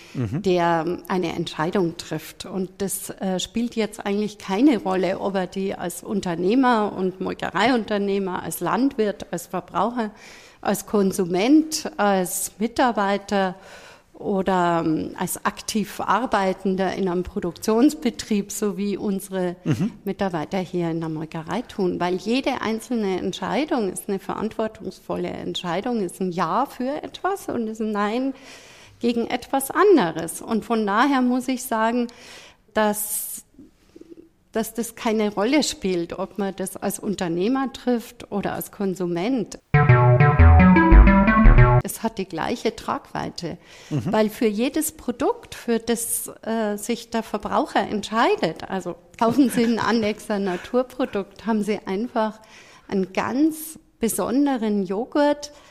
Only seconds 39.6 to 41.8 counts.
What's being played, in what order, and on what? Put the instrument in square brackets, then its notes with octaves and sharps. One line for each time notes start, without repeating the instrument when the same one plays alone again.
[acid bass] D3
B2
D3
E2
F#3
E4
G1
G3
A3
D#1
B2